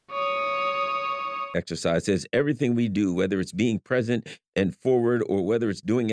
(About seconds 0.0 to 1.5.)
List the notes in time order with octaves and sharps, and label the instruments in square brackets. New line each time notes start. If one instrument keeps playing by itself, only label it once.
[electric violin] C#5 D#6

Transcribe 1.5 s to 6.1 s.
exercise, says everything we do, whether it's being present and forward or whether it's doing